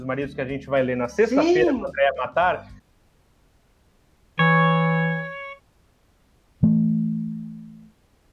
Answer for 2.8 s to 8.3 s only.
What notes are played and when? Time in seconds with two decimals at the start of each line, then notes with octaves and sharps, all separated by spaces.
4.39 E3 C#5
6.63 E3 A3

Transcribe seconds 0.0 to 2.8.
maridos, que a gente vai ler na sexta-feira com Andréia Matar.